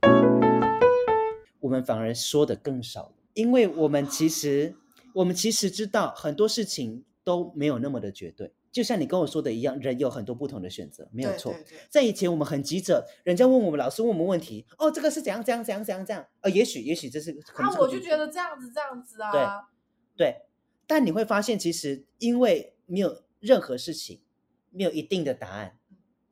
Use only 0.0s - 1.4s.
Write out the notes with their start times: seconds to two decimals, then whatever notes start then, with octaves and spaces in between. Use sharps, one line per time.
0.03 B2 A3 C#4 E4 C#5
0.23 B4
0.42 A4
0.62 A4
0.81 B4
1.08 A4